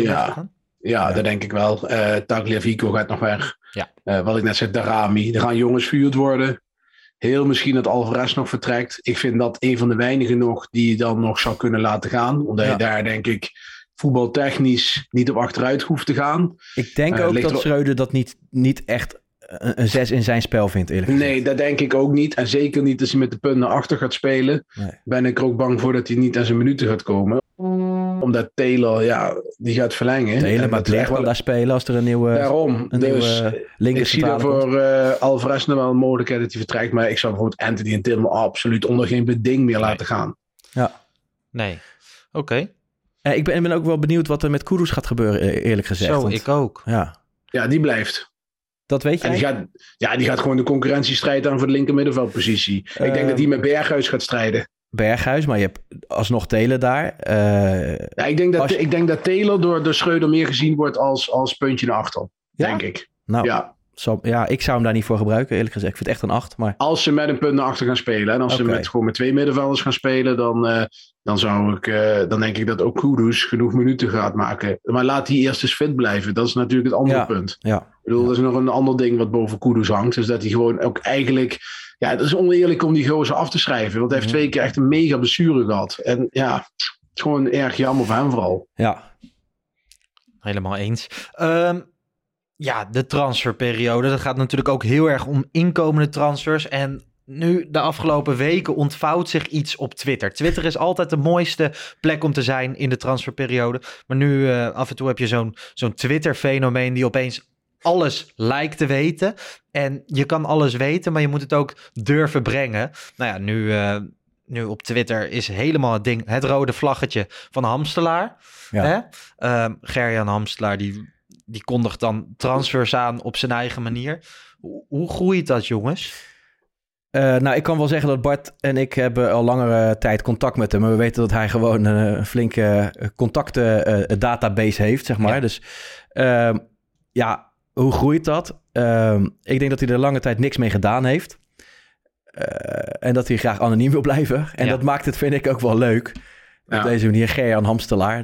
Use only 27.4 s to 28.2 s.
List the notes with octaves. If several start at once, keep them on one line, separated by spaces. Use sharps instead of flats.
F#3